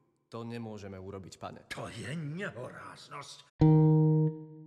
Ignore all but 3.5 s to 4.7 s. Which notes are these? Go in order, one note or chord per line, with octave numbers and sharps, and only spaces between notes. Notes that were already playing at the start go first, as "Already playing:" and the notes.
D#3